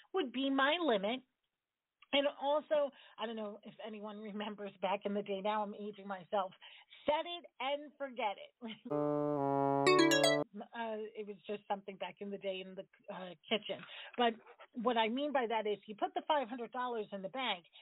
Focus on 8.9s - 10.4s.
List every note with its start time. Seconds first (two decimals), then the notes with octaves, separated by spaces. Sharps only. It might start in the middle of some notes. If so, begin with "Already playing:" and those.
Already playing: D3 G#4
9.37 C#3
9.86 D3 F#4
9.99 E4
10.11 C#5
10.24 E5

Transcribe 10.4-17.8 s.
uh, it was just something back in the day in the uh, kitchen. But what I mean by that is you put the $500 in the bank